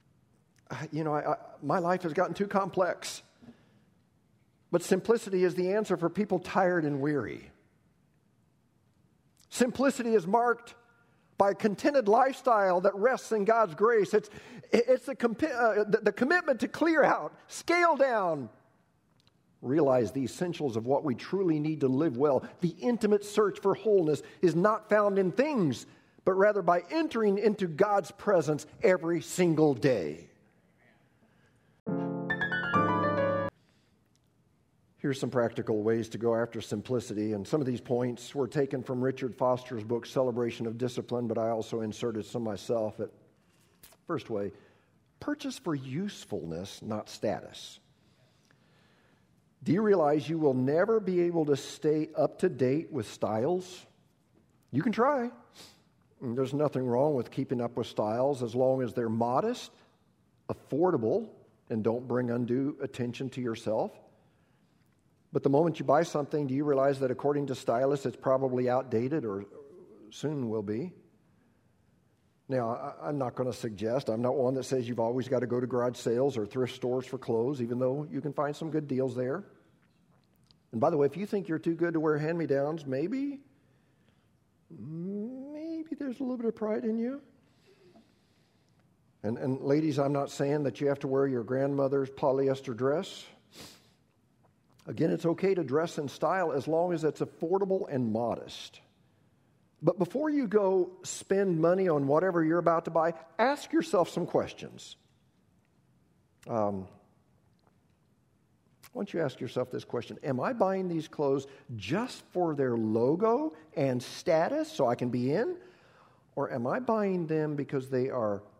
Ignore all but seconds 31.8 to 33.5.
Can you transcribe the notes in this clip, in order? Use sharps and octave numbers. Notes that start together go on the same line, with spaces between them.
C#3 F3 A3
A6
G#6
F#6
F6
G#2 F3 A3 D4 D6
B5
D5
C#5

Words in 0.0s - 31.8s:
you know, I, I, my life has gotten too complex. But simplicity is the answer for people tired and weary. Simplicity is marked by a contented lifestyle that rests in God's grace. It's, it's uh, the, the commitment to clear out, scale down, realize the essentials of what we truly need to live well. The intimate search for wholeness is not found in things, but rather by entering into God's presence every single day.